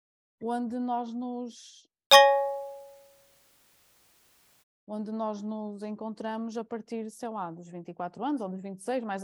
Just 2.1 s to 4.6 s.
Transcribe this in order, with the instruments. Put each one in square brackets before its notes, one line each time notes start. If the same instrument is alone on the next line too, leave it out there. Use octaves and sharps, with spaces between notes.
[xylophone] C#5 G#5 C#6 A#6 G7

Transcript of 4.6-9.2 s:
onde nós nos encontramos a partir, sei lá, dos 24 anos ou dos 26, mais